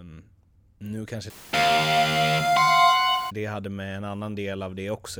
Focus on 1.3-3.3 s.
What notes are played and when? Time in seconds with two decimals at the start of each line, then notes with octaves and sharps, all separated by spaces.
1.54 D#2 F5
2.57 F#5 C6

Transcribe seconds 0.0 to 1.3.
Um, nu kanske